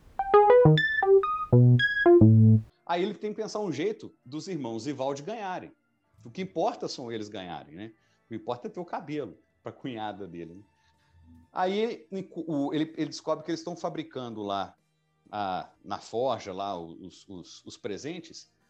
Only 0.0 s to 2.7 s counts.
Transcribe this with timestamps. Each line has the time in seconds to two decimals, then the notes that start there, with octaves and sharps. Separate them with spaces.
0.19 G5
0.34 G#4
0.50 B4
0.65 D#3
0.77 A6
1.02 G4
1.23 D#6
1.53 B2
1.79 G#6
2.06 F4
2.21 A2